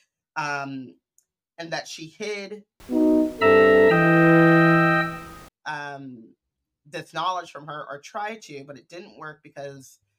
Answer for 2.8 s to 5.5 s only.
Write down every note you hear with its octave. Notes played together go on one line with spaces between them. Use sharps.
B3 D#4 F#4
G2 C4 A4 E5 A#5 E6
E3 D#5 G5 E6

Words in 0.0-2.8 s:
Um, and that she hid